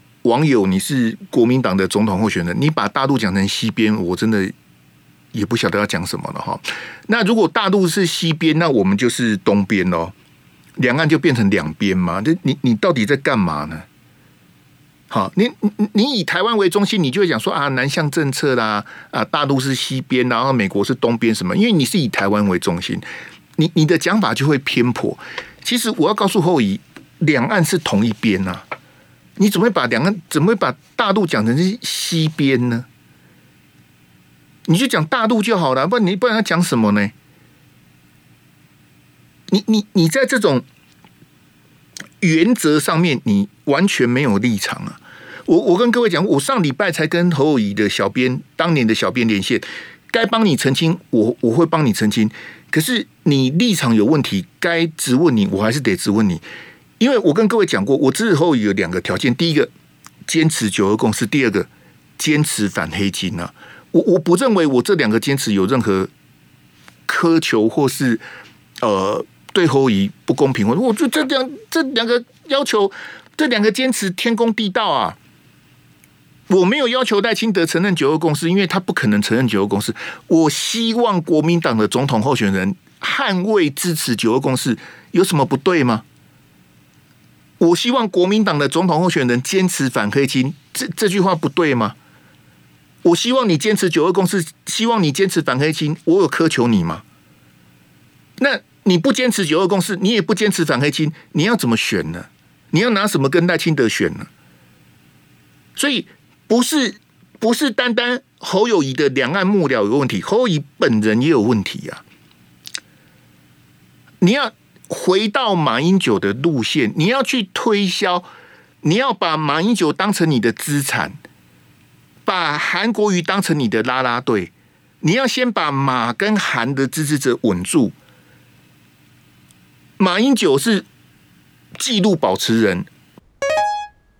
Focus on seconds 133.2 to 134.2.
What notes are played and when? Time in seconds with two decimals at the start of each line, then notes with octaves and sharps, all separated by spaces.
133.42 C#5
133.50 D#5
133.57 G#5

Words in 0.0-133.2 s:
网友，你是国民党的总统候选人，你把大陆讲成西边，我真的也不晓得要讲什么了哈。那如果大陆是西边，那我们就是东边喽，两岸就变成两边嘛？这你你到底在干嘛呢？好，你你你以台湾为中心，你就会讲说啊，南向政策啦，啊，大陆是西边，然后美国是东边，什么？因为你是以台湾为中心，你你的讲法就会偏颇。其实我要告诉侯友宜，两岸是同一边呐，你怎么会把两岸怎么会把大陆讲成是西边呢？你就讲大陆就好了，不然你不然要讲什么呢？你你你在这种。原则上面你完全没有立场啊！我我跟各位讲，我上礼拜才跟侯友宜的小编当年的小编连线，该帮你澄清，我我会帮你澄清。可是你立场有问题，该质问你，我还是得质问你，因为我跟各位讲过，我支持侯友宜有两个条件：第一个，坚持九二共识；第二个，坚持反黑金啊！我我不认为我这两个坚持有任何苛求或是呃。对侯友宜不公平，我我就这两这两个要求，这两个坚持天公地道啊！我没有要求赖清德承认九二共识，因为他不可能承认九二共识。我希望国民党的总统候选人捍卫支持九二共识，有什么不对吗？我希望国民党的总统候选人坚持反黑金，这这句话不对吗？我希望你坚持九二共识，希望你坚持反黑金，我有苛求你吗？那？你不坚持九二共识，你也不坚持反黑金，你要怎么选呢？你要拿什么跟赖清德选呢？所以不是不是单单侯友宜的两岸幕僚有问题，侯友宜本人也有问题啊！你要回到马英九的路线，你要去推销，你要把马英九当成你的资产，把韩国瑜当成你的拉拉队，你要先把马跟韩的支持者稳住。马英九是纪录保持人，